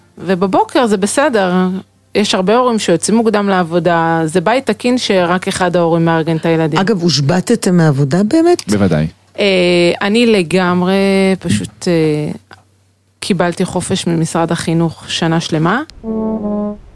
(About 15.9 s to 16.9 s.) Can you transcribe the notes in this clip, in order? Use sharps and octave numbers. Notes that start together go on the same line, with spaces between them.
G#2 F#3 A3
G#3